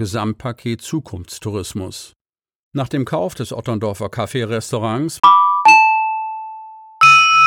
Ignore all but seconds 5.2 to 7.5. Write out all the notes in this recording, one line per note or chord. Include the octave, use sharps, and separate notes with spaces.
B5 D6
A5 E7
E6 D#7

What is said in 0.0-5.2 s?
Gesamtpaket Zukunftstourismus. Nach dem Kauf des Otterndorfer Café-Restaurants